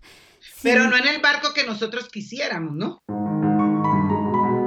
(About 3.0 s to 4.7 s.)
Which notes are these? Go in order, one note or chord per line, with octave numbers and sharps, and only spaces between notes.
G#2
D#3
G#2
D#3 C#6
D#3
B5
G2
G#3 A#5
B2
B5
B2